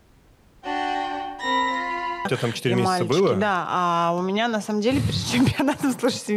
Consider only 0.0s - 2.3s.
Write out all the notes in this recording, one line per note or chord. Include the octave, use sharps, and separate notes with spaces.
D4 F#4 G5
C4 A#4 B5 A#6
F4